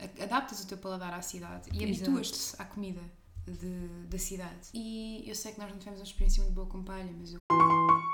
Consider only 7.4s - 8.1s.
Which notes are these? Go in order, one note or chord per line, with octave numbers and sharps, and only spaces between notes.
E3 C6
C#6
C6
C#6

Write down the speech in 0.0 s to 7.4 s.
Adaptas o teu paladar à cidade e habituas-te à comida de, da cidade. E eu sei que nós não tivemos uma experiência muito boa com palha, mas eu